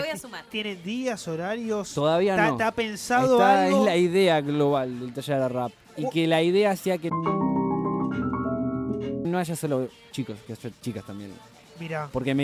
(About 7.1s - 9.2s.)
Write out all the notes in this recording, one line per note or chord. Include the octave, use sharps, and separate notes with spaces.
E3 C6
G3 C#6
C2 A#5
C3 A#5
E3 G#5
G3 C6
C3 C#6
F6
E1
E6
E1 C#6
E2 E5
C3
E1
G#3
C#4